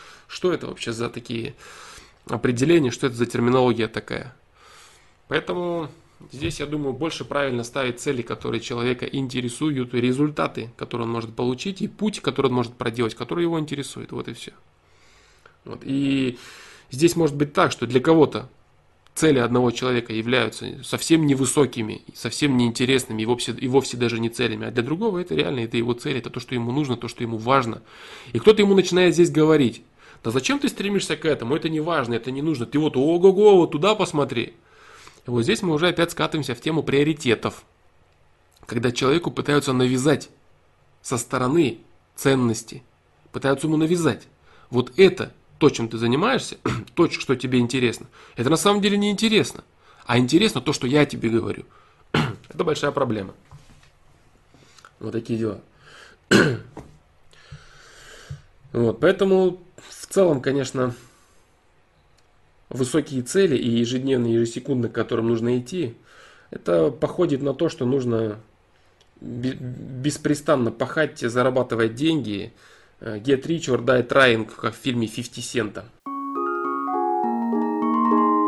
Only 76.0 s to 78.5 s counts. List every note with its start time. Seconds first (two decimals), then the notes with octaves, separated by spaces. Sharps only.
76.06 C#4 C#6
76.35 F4 G#4 D#6
76.46 F6
76.55 D#6
76.64 C#4 C#6
76.87 F#5
76.93 F4 G#4 G#5
77.23 A#3 A#5
77.42 A#5
77.52 D#4 G#4
77.62 A#5
77.82 A#3 C#6
77.94 C6
78.05 A#5
78.11 D#4 G#4
78.18 C6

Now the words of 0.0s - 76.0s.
Что это вообще за такие определения? Что это за терминология такая? Поэтому Здесь, я думаю, больше правильно ставить цели, которые человека интересуют, результаты, которые он может получить, и путь, который он может проделать, который его интересует. Вот и все. Вот. И здесь может быть так, что для кого-то цели одного человека являются совсем невысокими, совсем неинтересными и вовсе, и вовсе даже не целями, а для другого это реально, это его цель, это то, что ему нужно, то, что ему важно. И кто-то ему начинает здесь говорить, да зачем ты стремишься к этому, это не важно, это не нужно, ты вот ого-го, вот туда посмотри. Вот здесь мы уже опять скатываемся в тему приоритетов. Когда человеку пытаются навязать со стороны ценности, пытаются ему навязать. Вот это, то, чем ты занимаешься, то, что тебе интересно, это на самом деле не интересно. А интересно то, что я тебе говорю. это большая проблема. Вот такие дела. вот, поэтому в целом, конечно, высокие цели и ежедневно, ежесекундно, к которым нужно идти, это походит на то, что нужно беспрестанно пахать, зарабатывать деньги, get rich or die trying, как в фильме 50 Cent.